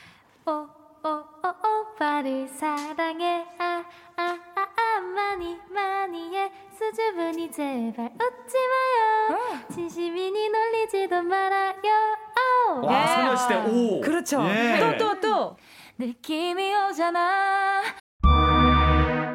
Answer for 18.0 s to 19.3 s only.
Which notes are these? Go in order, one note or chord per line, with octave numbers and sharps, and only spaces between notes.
D2 D#3 B3 D#4 D6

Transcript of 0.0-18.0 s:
어. 오오 오 오빠를 사랑해 아 아 아 아 많이 많이 해 수줍으니 제발 웃지 마요 어. 진심이니 놀리지도 말아요 오. 와 예. 소녀시대 오 그렇죠 또 또또 예. 또, 또. 느낌이 오잖아